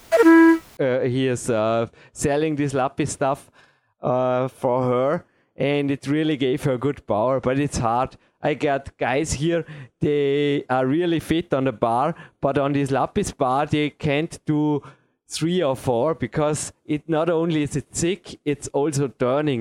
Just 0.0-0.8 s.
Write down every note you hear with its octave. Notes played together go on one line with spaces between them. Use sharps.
E5
A#4
E4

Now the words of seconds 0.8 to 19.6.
Uh, he is uh, selling this Lapis stuff uh, for her, and it really gave her good power. But it's hard. I got guys here, they are really fit on the bar, but on this Lapis bar, they can't do three or four because it not only is it thick, it's also turning.